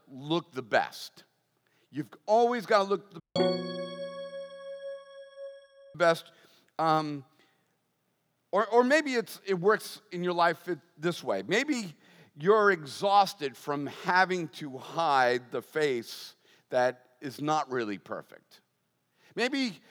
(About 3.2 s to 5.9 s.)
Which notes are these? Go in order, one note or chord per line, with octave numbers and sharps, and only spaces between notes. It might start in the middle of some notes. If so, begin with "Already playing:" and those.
F3 B3 F#4 C#5